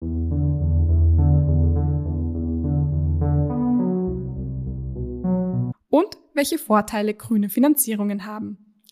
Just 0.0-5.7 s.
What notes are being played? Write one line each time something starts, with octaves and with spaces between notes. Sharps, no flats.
E2
D3
E2
E2
D3
E2
D3
E2
E2
D3
E2
D3
B3
F#3
C2
C2
C2
B2
F#3
B2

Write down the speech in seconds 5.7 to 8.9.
und welche Vorteile grüne Finanzierungen haben.